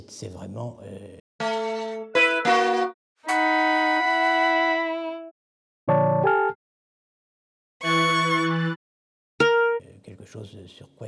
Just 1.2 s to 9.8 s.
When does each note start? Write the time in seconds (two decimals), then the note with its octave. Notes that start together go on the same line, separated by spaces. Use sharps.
1.40 A3
2.15 E4 B4
2.45 A#3 F#4
3.29 D#4 F#5 B5
4.05 E4
5.88 A#2 D3 F3 C#5 D5 A5
6.24 G4 A4 G#5 A5 F6
7.83 E3 C#6 F#6 A6
9.40 A#4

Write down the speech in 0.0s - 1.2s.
c'est vraiment euh,